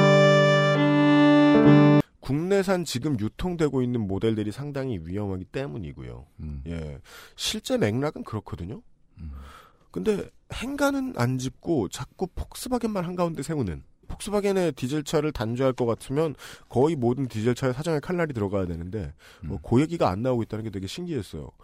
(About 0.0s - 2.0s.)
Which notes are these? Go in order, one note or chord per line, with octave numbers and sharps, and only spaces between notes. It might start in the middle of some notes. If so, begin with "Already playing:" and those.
Already playing: D3 G3 D5
D4
A3
D3 G3 D4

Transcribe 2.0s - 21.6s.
국내산 지금 유통되고 있는 모델들이 상당히 위험하기 때문이고요. 음. 예. 실제 맥락은 그렇거든요. 음. 근데 행가는 안 짚고 자꾸 폭스바겐만 한가운데 세우는 폭스바겐의 디젤차를 단죄할 것 같으면 거의 모든 디젤차에 사장에 칼날이 들어가야 되는데 뭐 음. 그 얘기가 안 나오고 있다는 게 되게 신기했어요.